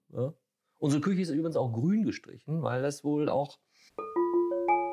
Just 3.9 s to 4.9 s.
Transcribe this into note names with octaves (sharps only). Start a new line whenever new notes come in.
A4
F4
F4
C#5
A4 G#5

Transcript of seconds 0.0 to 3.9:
Ja. Unsere Küche ist übrigens auch grün gestrichen, weil das wohl auch